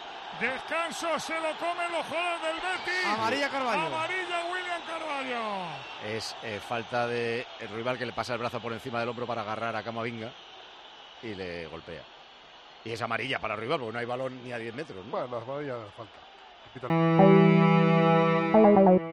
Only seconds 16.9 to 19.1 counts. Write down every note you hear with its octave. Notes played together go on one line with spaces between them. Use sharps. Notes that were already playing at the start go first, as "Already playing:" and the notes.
Already playing: E3
G3
A3
G#3
G3
F#3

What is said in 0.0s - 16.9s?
Descanso, se lo comen los jugadores del Betis. Amarilla Carballo. Amarilla William Carballo. Es eh, falta de el rival que le pasa el brazo por encima del hombro para agarrar a Camavinga y le golpea. Y es amarilla para el rival porque no hay balón ni a 10 metros. ¿no? Bueno, la amarilla no falta. Pitan